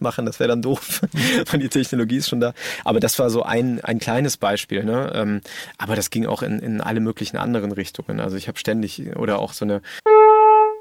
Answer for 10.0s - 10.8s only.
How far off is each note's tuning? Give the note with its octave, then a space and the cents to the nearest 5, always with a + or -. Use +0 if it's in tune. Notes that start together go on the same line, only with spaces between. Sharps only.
A4 -30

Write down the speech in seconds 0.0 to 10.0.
machen, das wäre dann doof, wenn die Technologie ist schon da. Aber das war so ein, ein kleines Beispiel. Ne? Ähm, aber das ging auch in, in alle möglichen anderen Richtungen. Also ich habe ständig oder auch so eine,